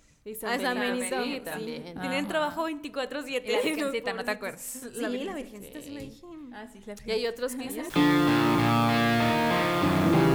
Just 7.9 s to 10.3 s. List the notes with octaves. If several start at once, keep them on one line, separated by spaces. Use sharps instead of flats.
D3 F3
A#2
A#2
A#3
D#4
F3
F#2 D#3
E3
C#3 G3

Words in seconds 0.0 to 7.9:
Y Ah, San Benito, sí, sí. también. Tienen trabajo 24/7. Y la Virgencita, ¿no te acuerdas? Sí, La la Virgencita. Virgencita sí la dije. Ah, sí, la Y hay otros que Ah, dicen, sí.